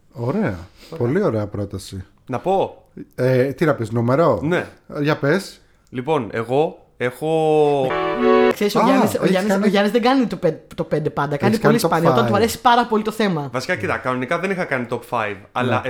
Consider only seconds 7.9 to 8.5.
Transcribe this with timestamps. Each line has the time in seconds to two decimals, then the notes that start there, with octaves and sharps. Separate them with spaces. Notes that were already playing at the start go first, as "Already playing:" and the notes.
Already playing: E3 F#4 A4 D5
8.17 B3 F#4 A4 C#5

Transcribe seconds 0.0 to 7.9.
Ωραία. Πολύ ωραία πρόταση. Να πω. Ε, τι να πεις, νούμερο; Ναι. Για πες. Λοιπόν, εγώ έχω.